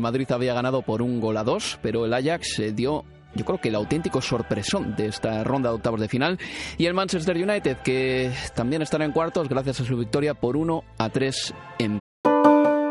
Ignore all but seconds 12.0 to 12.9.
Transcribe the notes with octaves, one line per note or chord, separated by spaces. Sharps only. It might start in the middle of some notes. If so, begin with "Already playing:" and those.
D4 B4
D4
D4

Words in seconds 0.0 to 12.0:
Madrid había ganado por un gol a 2, pero el Ajax se dio yo creo que el auténtico sorpresón de esta ronda de octavos de final. Y el Manchester United, que también estará en cuartos gracias a su victoria por 1 a 3 en